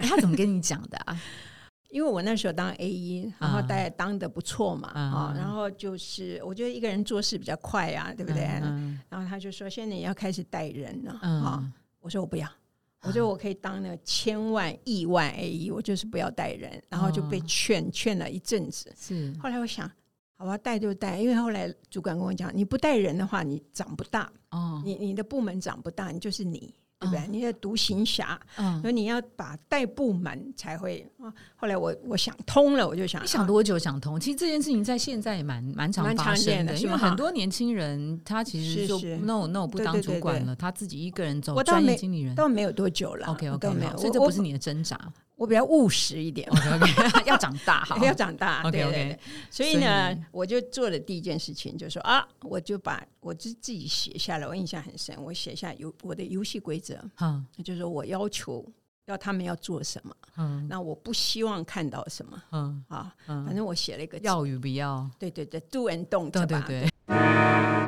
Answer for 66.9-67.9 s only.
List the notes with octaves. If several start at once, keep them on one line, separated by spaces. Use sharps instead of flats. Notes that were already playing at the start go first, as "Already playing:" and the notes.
A2 D3 D#3 D#4 F#4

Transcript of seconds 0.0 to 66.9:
他怎么跟你讲的啊？因为我那时候当 A 一，然后大家当的不错嘛，啊，然后就是我觉得一个人做事比较快呀，对不对？然后他就说：“现在你要开始带人了。”啊，我说我不要，我觉得我可以当那个千万亿万 A 一，我就是不要带人。然后就被劝劝了一阵子，是后来我想。好吧，带就带，因为后来主管跟我讲，你不带人的话，你长不大哦，你你的部门长不大，你就是你。对不对？你的独行侠，所以你要把带部门才会啊。后来我我想通了，我就想，你想多久想通？其实这件事情在现在也蛮蛮常发生的，因为很多年轻人他其实就 no no 不当主管了，他自己一个人走专业经理人，倒没有多久了。OK OK，没有，所以这不是你的挣扎。我比较务实一点，OK 要长大，哈， 要长大， OK OK。所以呢，我就做的第一件事情就是说啊，我就把我自自己写下来，我印象很深，我写下游我的游戏规则。嗯，就是我要求要他们要做什么，嗯，那我不希望看到什么，嗯。啊，反正我写了一个要与不要，对对对，do and don't 吧，对。